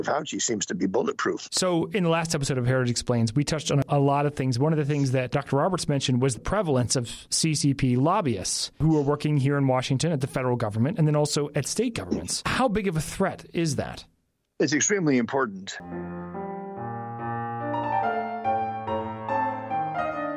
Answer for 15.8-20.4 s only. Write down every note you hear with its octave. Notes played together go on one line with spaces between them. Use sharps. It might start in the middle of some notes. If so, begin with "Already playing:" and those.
Already playing: F2
F3
G3
A#2
A#2
D4
A#5
A5
G5
A3 F5
A2 G5
A2 A#5
C4 A5
D#3 G5
F5
D#5
D4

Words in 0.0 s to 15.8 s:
Fauci seems to be bulletproof. So, in the last episode of Heritage Explains, we touched on a lot of things. One of the things that Dr. Roberts mentioned was the prevalence of CCP lobbyists who are working here in Washington at the federal government and then also at state governments. How big of a threat is that? It's extremely important.